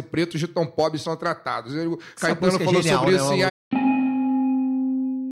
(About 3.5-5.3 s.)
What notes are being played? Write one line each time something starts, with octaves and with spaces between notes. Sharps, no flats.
C4 G#5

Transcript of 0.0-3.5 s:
pretos de tão pobres são tratados. O Caetano é falou genial, sobre né, isso em Malu?